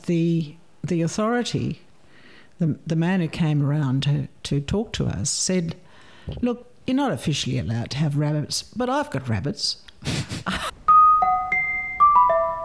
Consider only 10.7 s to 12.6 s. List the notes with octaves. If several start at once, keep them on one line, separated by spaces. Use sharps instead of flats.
D#6
F#5
C7
D6
B5
E5